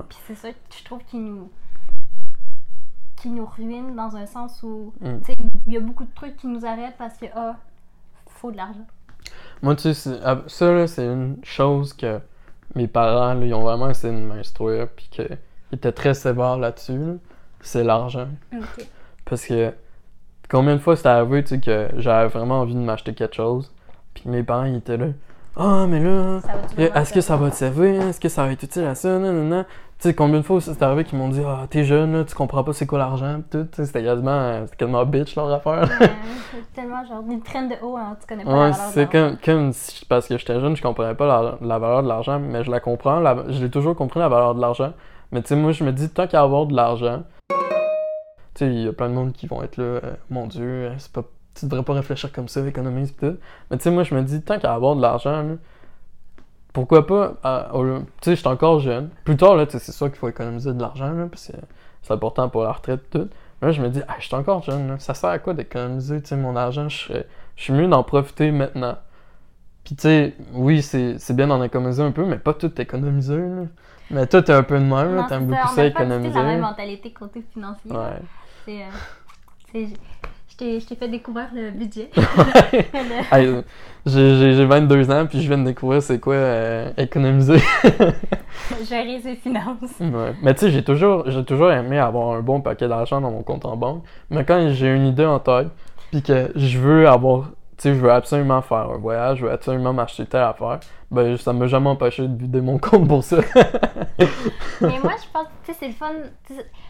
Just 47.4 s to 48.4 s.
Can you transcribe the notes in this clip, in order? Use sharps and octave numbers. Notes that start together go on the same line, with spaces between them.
C#5
C5
D#5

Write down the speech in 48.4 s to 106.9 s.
tu sais, il y a plein de monde qui vont être là, euh, mon Dieu, euh, c'est pas, tu devrais pas réfléchir comme ça, économise pis tout. Mais tu sais, moi, je me dis, tant qu'à avoir de l'argent, là, pourquoi pas, tu sais, j'étais encore jeune. Plus tard, là, tu sais, c'est sûr qu'il faut économiser de l'argent, là, parce que c'est important pour la retraite et tout. Mais là, je me dis, ah, je suis encore jeune, là, ça sert à quoi d'économiser, tu sais, mon argent, je je suis mieux d'en profiter maintenant. Puis tu sais, oui, c'est c'est bien d'en économiser un peu, mais pas tout économiser. Là. Mais toi, t'es un peu de même, t'aimes c'est beaucoup ça économiser. la même mentalité côté financier. Ouais. C'est, euh, c'est- je t'ai- fait découvrir le budget. Le- j'ai j'ai- j'ai 22 ans, puis je viens de découvrir c'est quoi euh, économiser. gérer ses finances. ouais. Mais tu sais, j'ai toujours, j'ai toujours aimé avoir un bon paquet d'argent dans mon compte en banque. Mais quand j'ai une idée en tête, puis que je veux avoir, tu sais, je veux absolument faire un voyage, je veux absolument m'acheter telle affaire, ben ça m'a jamais empêché de vider mon compte pour ça. Mais moi, je pense, tu sais, c'est le fun.